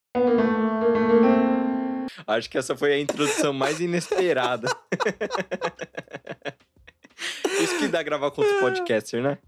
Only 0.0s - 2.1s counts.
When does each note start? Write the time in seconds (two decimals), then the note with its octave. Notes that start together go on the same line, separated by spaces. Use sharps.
0.15 B3
0.27 A#3
0.38 A3
0.81 A#3
0.95 A3
1.09 A#3
1.23 C4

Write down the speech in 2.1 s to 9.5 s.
Acho que essa foi a introdução mais inesperada. Isso que dá gravar com outro podcaster, né?